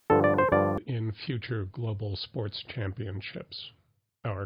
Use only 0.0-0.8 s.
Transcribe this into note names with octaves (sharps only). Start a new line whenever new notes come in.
G2 D3 F3 A4
D5
C5
G2 D3 F3 D5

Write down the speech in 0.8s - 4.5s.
in future global sports championships. Our